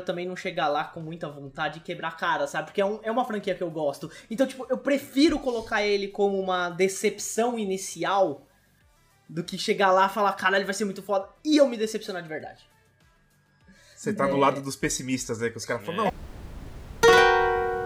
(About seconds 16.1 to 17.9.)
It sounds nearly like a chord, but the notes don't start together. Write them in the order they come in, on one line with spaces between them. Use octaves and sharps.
A#4 F#4 B4 G5